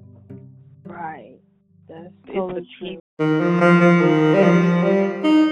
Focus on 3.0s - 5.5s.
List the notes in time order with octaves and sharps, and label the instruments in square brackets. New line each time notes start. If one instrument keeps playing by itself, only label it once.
[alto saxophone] D#3
F3
F3
F3
D#3
G3
F3
G3
D#4